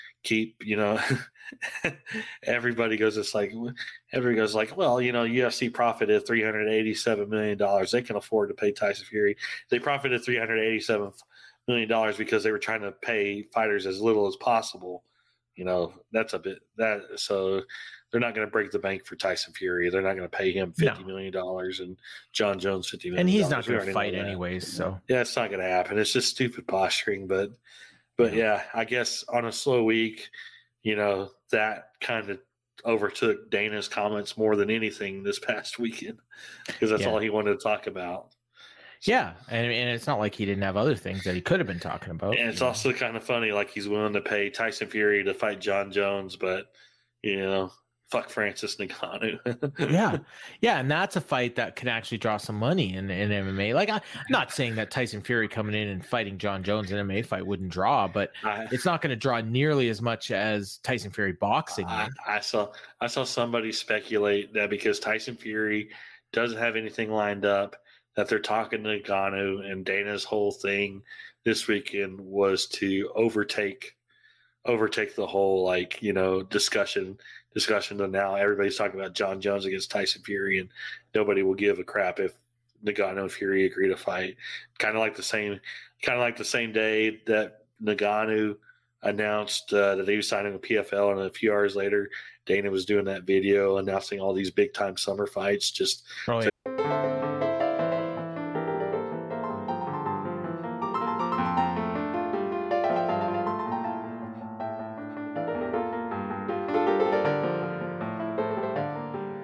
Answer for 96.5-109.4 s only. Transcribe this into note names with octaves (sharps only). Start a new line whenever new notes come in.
C4
A4 C5
D3
C5 E5
C4
D3
E4 C5 E5
E4 D5 F5
E3 C5 E5
C5 E5
E4
E3
D4
E3 G4 A#4
G4 A#4
G3
A#4 D5
A#3 A4 C5
E3
A#3 C5 E5
A5 C6
G2
F3 G5 A#5
G5 A#5
D3
A5 C6
G2 A5 C6
F3
E3
A#3
G3 A#5 D6
C6 E6
A#3
A5 C6
F3 A#5 D6
C6 E6
F2
A5 C6
F2 G5 A#5
A3
D4
F4
G3
F4
F4 D5 F5
E5 G5
F3
E5 G5
G2 F5 A5
F5 A5
F4
F5 A5
A3 A5 C6
A5 C6
A#2
G5 A#5
E4 F5 A5
A#2
A2
A2
A2 E5 G5
A2
D4
D4
E3 D5 F5
A#4 D5
E2
G4 A#4
A#3 F4 A4
A#3
G2
G2
G3 F4
D4
F4 A4
G3 G4 A#4
A4 C5
G3
A#4 D5
D3 A#4 D5
F3
F3
F3
A2
E4
A2 A4 C5
A4 C5
G3
C5 E5
D3 D5 F5
A#3
G3